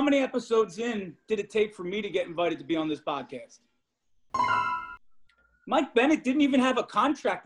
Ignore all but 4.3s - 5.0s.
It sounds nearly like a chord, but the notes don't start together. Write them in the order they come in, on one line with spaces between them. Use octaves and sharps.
C6 B5 C7 F6 E6